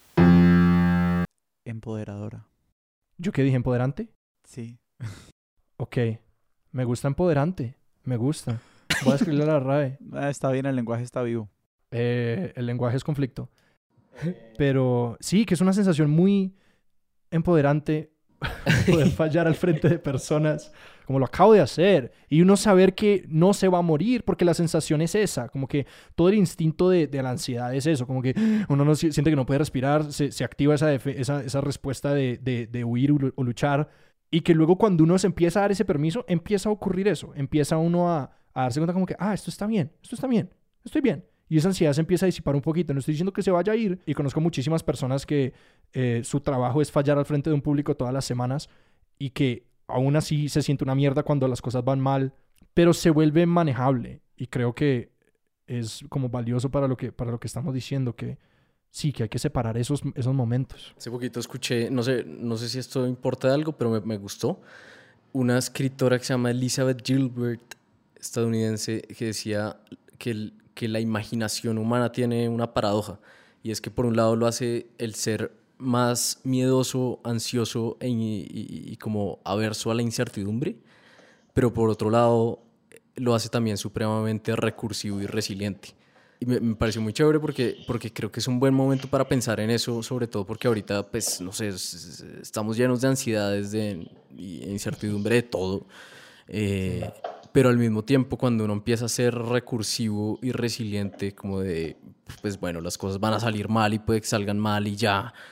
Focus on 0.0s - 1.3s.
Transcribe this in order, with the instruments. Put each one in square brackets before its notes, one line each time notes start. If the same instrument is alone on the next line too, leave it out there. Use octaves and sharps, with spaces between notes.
[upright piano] F2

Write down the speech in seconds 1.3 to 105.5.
empoderadora. ¿Yo qué dije? ¿Empoderante? Sí. Ok. Me gusta empoderante. Me gusta. Voy a escribirle a la RAE. Ah, está bien, el lenguaje está vivo. Eh, el lenguaje es conflicto. Pero sí, que es una sensación muy empoderante poder fallar al frente de personas como lo acabo de hacer y uno saber que no se va a morir porque la sensación es esa, como que todo el instinto de, de la ansiedad es eso, como que uno no si- siente que no puede respirar, se, se activa esa, esa, esa respuesta de, de, de huir o luchar y que luego cuando uno se empieza a dar ese permiso, empieza a ocurrir eso, empieza uno a, a darse cuenta como que, ah, esto está bien, esto está bien, estoy bien. Y esa ansiedad se empieza a disipar un poquito. No estoy diciendo que se vaya a ir. Y conozco muchísimas personas que eh, su trabajo es fallar al frente de un público todas las semanas y que aún así se siente una mierda cuando las cosas van mal, pero se vuelve manejable. Y creo que es como valioso para lo que, para lo que estamos diciendo, que sí, que hay que separar esos, esos momentos. Hace poquito escuché, no sé, no sé si esto importa de algo, pero me, me gustó. Una escritora que se llama Elizabeth Gilbert, estadounidense, que decía que, el- que la imaginación humana tiene una paradoja. Y es que por un lado lo hace el ser más miedoso, ansioso e- y, como averso a la incertidumbre, pero por otro lado lo hace también supremamente recursivo y resiliente. Y me, pareció muy chévere porque, porque creo que es un buen momento para pensar en eso, sobre todo porque ahorita, pues, no sé, es- es- estamos llenos de ansiedades de, incertidumbre de todo. Eh, pero al mismo tiempo, cuando uno empieza a ser recursivo y resiliente, como de, pues bueno, las cosas van a salir mal y puede que salgan mal y ya,